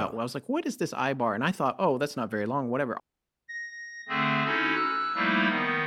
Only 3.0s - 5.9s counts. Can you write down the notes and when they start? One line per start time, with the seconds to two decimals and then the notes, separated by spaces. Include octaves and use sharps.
3.49 A#6
4.08 D3 A3 C4 G#4
4.45 C#4 D#4 E4 F#4 A4
4.75 E6 F#6
5.15 F3 G3 A3 A#3 D#4 E4
5.49 D#3 B3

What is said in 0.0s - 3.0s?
about, well, I was like, what is this I bar? And I thought, oh, that's not very long, whatever.